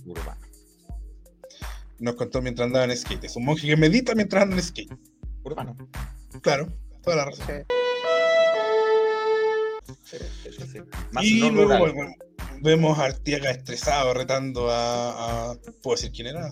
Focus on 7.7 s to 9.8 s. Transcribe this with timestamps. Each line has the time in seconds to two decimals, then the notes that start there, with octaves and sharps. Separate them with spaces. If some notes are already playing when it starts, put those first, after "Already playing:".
Already playing: B4
8.08 E5
8.57 A4
9.06 A4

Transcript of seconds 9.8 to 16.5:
Sí, sí, sí, sí. Más Y no luego bueno, vemos a Artiaga estresado retando a, a- ¿Puedo decir quién era?